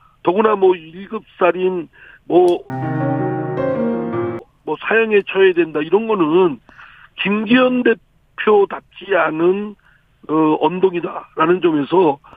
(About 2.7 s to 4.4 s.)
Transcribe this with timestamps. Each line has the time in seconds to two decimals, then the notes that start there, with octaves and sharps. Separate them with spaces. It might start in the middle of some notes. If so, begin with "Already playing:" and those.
Already playing: C3
2.82 D#3
3.00 C#4
3.19 F#3
3.38 D#3
3.57 C#4 C5
3.75 A#3
3.93 F3
4.12 A#2